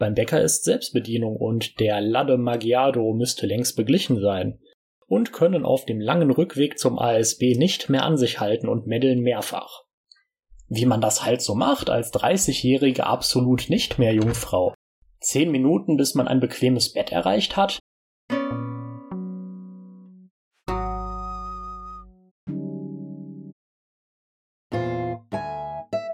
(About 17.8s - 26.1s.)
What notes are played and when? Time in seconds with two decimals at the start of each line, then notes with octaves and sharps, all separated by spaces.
18.30 B3 C#4 D5
18.51 A#2
19.11 F#3
20.68 G#1 F#3 F#4 D#6
22.47 D3 F#3 G3 C#4 D#4
24.72 E2 A#2 F4 C5
25.32 D2 E5 G#5
25.93 E5